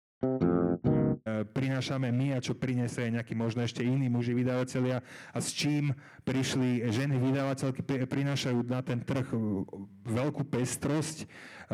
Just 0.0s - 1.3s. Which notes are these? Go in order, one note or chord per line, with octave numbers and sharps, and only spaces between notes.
C3
A1 F2
F#1 C#2 B2 D#3